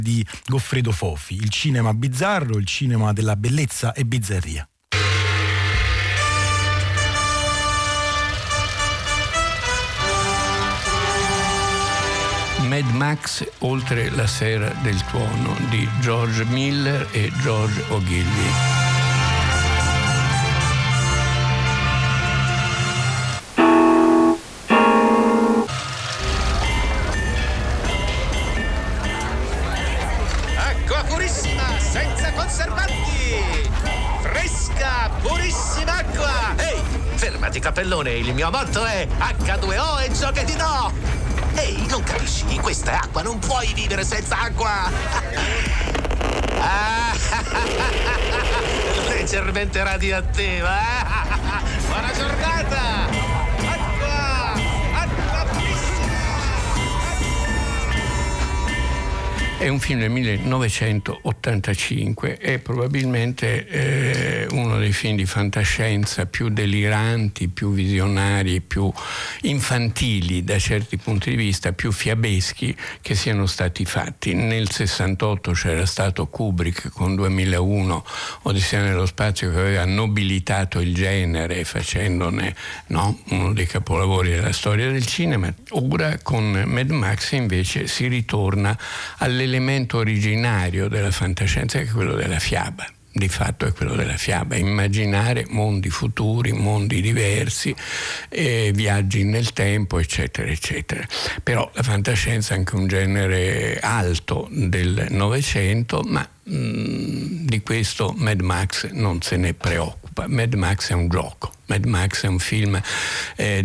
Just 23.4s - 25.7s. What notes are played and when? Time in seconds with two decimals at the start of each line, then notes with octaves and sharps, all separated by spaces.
23.58 B2 F#3 E4 F#4 G#4 A4
24.70 A3 A#3 C4 D#4 G#4 C#5